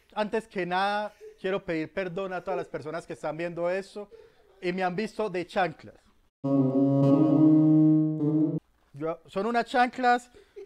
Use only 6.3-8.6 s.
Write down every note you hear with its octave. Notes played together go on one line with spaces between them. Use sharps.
C#3
C3
C#3
C#3
D#3
C#3
D#3
D3
D#3
E3